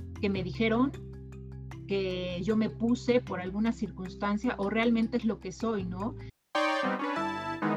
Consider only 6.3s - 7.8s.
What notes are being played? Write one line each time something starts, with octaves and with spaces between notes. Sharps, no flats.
D#4 C#5 D5 G5 C6
G3 B3 C4 D#4
C#4 D4 B4
G1 E4 A5
D#3 E3 G#3 B3 D#4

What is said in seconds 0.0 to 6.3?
que me dijeron, yo me puse por alguna circunstancia o realmente es lo que soy, ¿no?